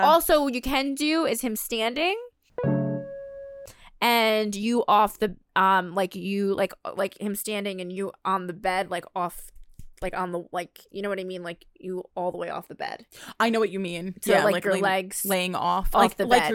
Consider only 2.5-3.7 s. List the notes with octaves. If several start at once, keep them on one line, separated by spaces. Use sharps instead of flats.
B4
C#3 F#3 A3 D4 C#5